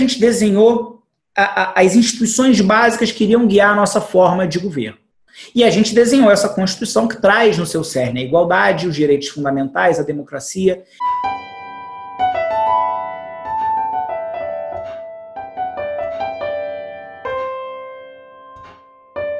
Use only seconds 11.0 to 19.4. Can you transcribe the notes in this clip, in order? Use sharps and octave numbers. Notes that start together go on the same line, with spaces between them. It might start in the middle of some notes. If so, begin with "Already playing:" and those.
Already playing: B5
G5
F#5
E5
A5
B5
A5
A5
G5
F#5
E5
E5
D5
E5
G5
F#5
D5
E5
G5
D5
C5
D5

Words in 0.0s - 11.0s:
a gente desenhou as instituições básicas que iriam guiar a nossa forma de governo. E a gente desenhou essa Constituição que traz no seu cerne a igualdade, os direitos fundamentais, a democracia